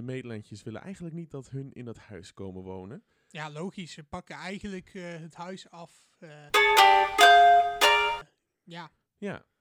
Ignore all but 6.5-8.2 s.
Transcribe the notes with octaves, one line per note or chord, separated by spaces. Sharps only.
G#4 C#5 A5
D4 G4
G#4 F5 G6
G#4 D5 A#5 F6